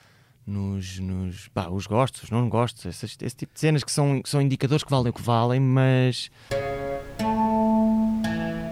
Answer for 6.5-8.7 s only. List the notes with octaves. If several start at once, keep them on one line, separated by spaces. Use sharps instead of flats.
C#3
A3
E3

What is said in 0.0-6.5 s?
nos, nos pá, os gostos, os não gostos, essas- esse tipo de cenas que são, que são indicadores que valem o que valem, mas